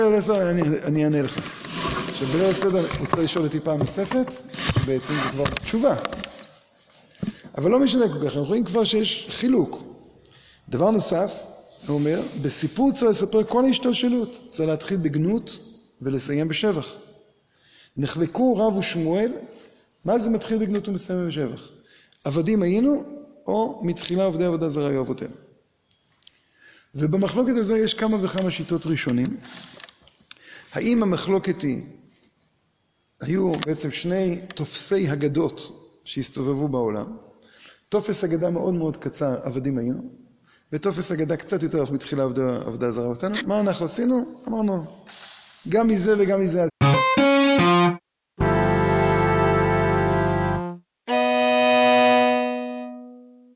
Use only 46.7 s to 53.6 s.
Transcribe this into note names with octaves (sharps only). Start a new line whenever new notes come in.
C#3
C5
C#4
F3
G1 F3 E4 G4 A4
B3 D#5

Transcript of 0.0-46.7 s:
ליל הסדר, אני אענה לך. עכשיו בליל הסדר הוא צריך לשאול אותי פעם נוספת, בעצם זה כבר תשובה. אבל לא משנה כל כך, אנחנו רואים כבר שיש חילוק. דבר נוסף, הוא אומר, בסיפור צריך לספר כל ההשתלשלות. צריך להתחיל בגנות ולסיים בשבח. נחלקו רב ושמואל, מה זה מתחיל בגנות ומסיים בשבח? עבדים היינו, או מתחילה עובדי עבודה זרה היו אבותינו. ובמחלוקת הזו יש כמה וכמה שיטות ראשונים. האם המחלוקת היא, היו בעצם שני תופסי הגדות שהסתובבו בעולם, טופס אגדה מאוד מאוד קצר, עבדים היינו, וטופס אגדה קצת יותר ארוך מתחילה עבודה, עבודה זרה אותנו. מה אנחנו עשינו? אמרנו, גם מזה וגם מזה אל